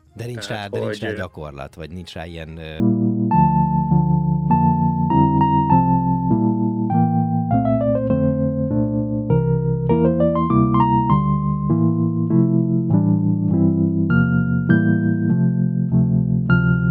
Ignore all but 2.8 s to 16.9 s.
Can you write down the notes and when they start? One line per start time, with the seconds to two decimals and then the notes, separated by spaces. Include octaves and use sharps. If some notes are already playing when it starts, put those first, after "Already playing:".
Already playing: A#2 G3 A#3 E4
3.31 D2 D3 F3 A3 A5
3.90 D2 D3 F3
4.50 F2 D3 F3 A#3 A5
5.10 F2 D3 G3 C4 E4 A#5
5.41 A#5
5.70 C2 C3 F3 C4 A5
6.30 A#2 G3 A#3 E4
6.90 A2 E3 A#3 G5
7.51 C2 A#2 A3 C4 F5
7.65 E5
7.81 D5
7.95 C5
8.10 F2 D3 A3 C4 C5
8.71 C2 A#2 A3 D4
9.30 C2 C3 E3 A#4
9.89 E2 E3 A#3 E4 A#4
10.05 C5
10.20 D5
10.35 C6
10.50 D2 C3 G3 A#3 E4 D6
10.74 C6
10.80 A#5
11.09 D2 D3 G3 C6
11.70 A2 E3 A#3 E4
12.30 C3 F3 A3 E4
12.90 A2 E3 G3 D4
13.49 G2 E3 G3 C4 E4
14.09 E2 C3 F3 A#3 F6
14.69 A2 E3 G3 A#3 E4 G6
15.29 C3 F3 A3
15.90 D2 C3 F3 A3
16.49 D2 C3 F3 F6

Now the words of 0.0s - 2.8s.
De nincs, Tehát, rá, de nincs rá gyakorlat, vagy nincs rá ilyen